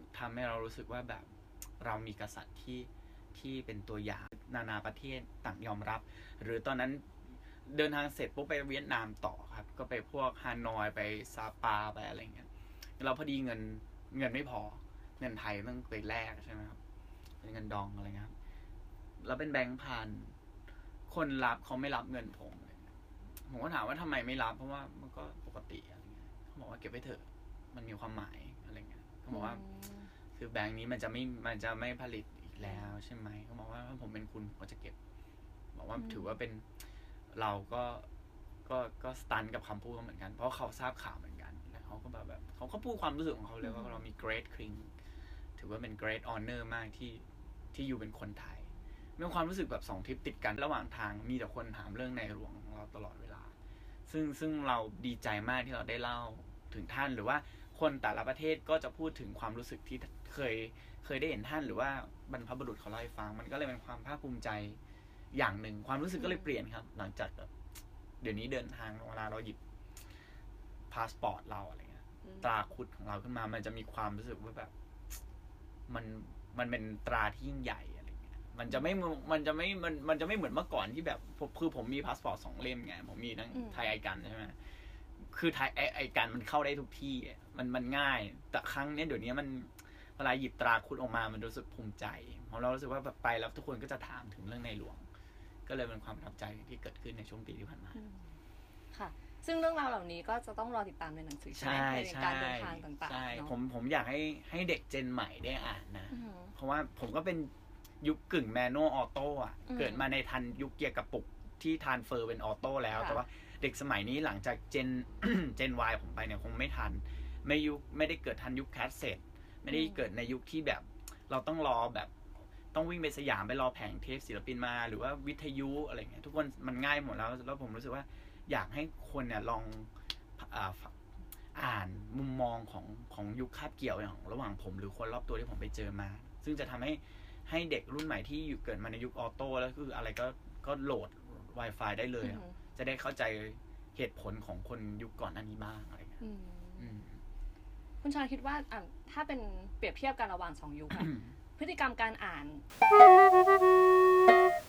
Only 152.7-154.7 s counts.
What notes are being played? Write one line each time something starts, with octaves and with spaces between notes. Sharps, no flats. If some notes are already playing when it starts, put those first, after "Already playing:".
G5 A5
G#4
E5 F#5
F#4
G4
F#4
G4
F#4
D#5 F5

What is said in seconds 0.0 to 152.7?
ทำให้เรารู้สึกว่าแบบเรามีกษัตริย์ที่ที่เป็นตัวอย่างนานาประเทศต่างยอมรับหรือตอนนั้นเดินทางเสร็จปุ๊บไปเวียดนามต่อครับ ก็ไปพวกฮานอยไปซาปาไปอะไรเงี้ยเราพอดีเงินเงินไม่พอเงินไทยต้องไปแลกใช่ไหมครับเป็นเงินดองอะไรเงี้ยครับแล้วเป็นแบงค์พันคนรับเขาไม่รับเงินผมผมก็ถามว่าทำไมไม่รับ เพราะว่ามันก็ปกติอะไรเงี้ยเขาบอกว่าเก็บไว้เถอะมันมีความหมายอะไรเงี้ยเขาบอกว่ามคือแบงค์นี้มันจะไม่มันจะไม่ผลิตอีกแล้วใช่ไหมเขาบอกว่าถ้าผมเป็นคุณผมก็จะเก็บบอกว่าอืมถือว่าเป็นเราก็ ก็ก็สตันกับคำพูดเขาเหมือนกัน เพราะเขาทราบข่าวเหมือนกันแล้วเขาก็แบบแบบเขาก็พูดความรู้สึกของเขาเลยว่าเรามี great king ถือว่าเป็น great honor มากที่ ที่อยู่เป็นคนไทยมีความรู้สึกแบบสองทริปติดกันระหว่างทางมีแต่คนถามเรื่องในหลวงของเราตลอดเวลาซึ่งซึ่งเราดีใจมากที่เราได้เล่าถึงท่านหรือว่าคนแต่ละประเทศก็จะพูดถึงความรู้สึกที่เคยเคยได้เห็นท่านหรือว่าบรรพบุรุษเขาเล่าให้ฟัง มันก็เลยเป็นความภาคภูมิใจอย่างหนึ่ง ความรู้สึกก็เลยเปลี่ยนครับ หลังจากแบบเดี๋ยวนี้เดินทางเวลาเราหยิบพาสปอร์ตเราอะไรเงี้ยอืมตราครุฑของเราขึ้นมา มันจะมีความรู้สึกว่าแบบมันมันเป็นตราที่ยิ่งใหญ่อะไรเงี้ย มันจะไม่เหมือนมันจะไม่มันมันจะไม่เหมือนเมื่อก่อนที่แบบผมคือผมมีพาสปอร์ตสองเล่มไงผมมีทั้งอืมไทยไอ้กันใช่ไหมคือไทยไอ้ไอ้กันมันเข้าได้ทุกที่อะมันมันง่ายแต่ครั้งเนี้ยเดี๋ยวนี้มันเวลาหยิบตราครุฑออกมามันรู้สึกภูมิใจเพราะเรารู้สึกว่าแบบไปแล้วทุกคนก็จะถามถึงเรื่องในหลวงก็เลยเป็นความประทับใจที่เกิดขึ้นในช่วงปีที่ผ่านมาอืมค่ะซึ่งเรื่องราวเหล่านี้ก็จะต้องรอติดตามในหนังสือใช่ไหมใช่ในใช่การเดินทางต่างๆใช่เนอะผมผมอยากให้ ให้เด็ก gen ใหม่ได้อ่านนะอืมเพราะว่าผมก็เป็น ยุคกึ่ง manual auto อะอืมเกิดมาในทันยุคเกียร์กระปุก ที่ transfer เป็น auto แล้วค่ะแต่ว่า เด็กสมัยนี้หลังจากเจน เจน Y ผมไปเนี่ยคงไม่ทัน ไม่ยุคไม่ได้เกิดทันยุคแคสเซ็ตไม่ได้เกิดในยุคที่แบบเราต้องรอแบบต้องวิ่งไปสยามไปรอแผงเทปศิลปินมา หรือว่าวิทยุอะไรเงี้ยทุกคนมันง่ายหมดแล้วแล้วผมรู้สึกว่าอยากให้คนเนี่ยลองอ่านมุมมองของของยุคคาบเกี่ยวอย่างระหว่างผมหรือคนรอบตัวที่ผมไปเจอมาซึ่งจะทำให้ให้เด็กรุ่นใหม่ที่อยู่เกิดมาในยุคออโต้แล้วคืออะไรก็ก็โหลด Wi-Fi ได้เลย จะได้เข้าใจเหตุผลของคนยุคก่อนอันนี้บ้างอะไรเงี้ยอืมอืมคุณชอนคิดว่าอะถ้าเป็นเปรียบเทียบกันระหว่างสองยุคอะพฤติกรรมการอ่าน